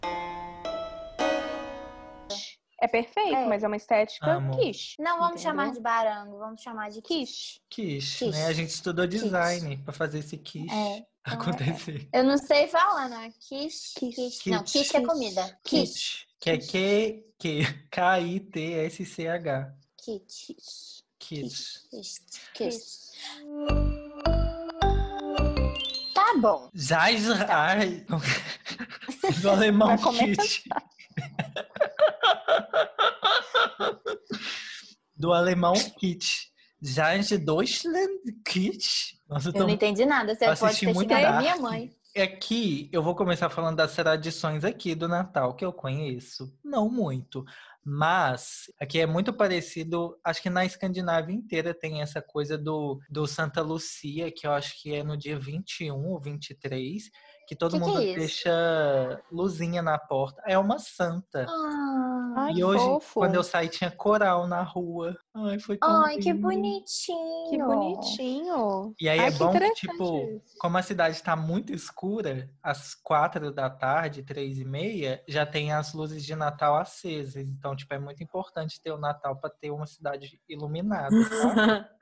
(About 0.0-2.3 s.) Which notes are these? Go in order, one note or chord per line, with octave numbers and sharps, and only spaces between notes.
F3
E5
B3 C#4 D#4